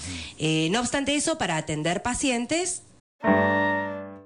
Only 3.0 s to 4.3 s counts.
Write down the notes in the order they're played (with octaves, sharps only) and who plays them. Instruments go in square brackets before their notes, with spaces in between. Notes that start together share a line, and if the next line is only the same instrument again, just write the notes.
[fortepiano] G2 A3 [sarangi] D4 [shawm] A#5